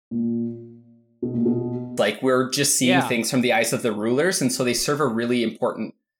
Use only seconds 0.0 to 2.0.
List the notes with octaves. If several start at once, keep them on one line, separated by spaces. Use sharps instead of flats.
A#2
B2
A#2
B2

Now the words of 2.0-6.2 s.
Like we're just seeing Yeah. things from the eyes of the rulers, and so they serve a really important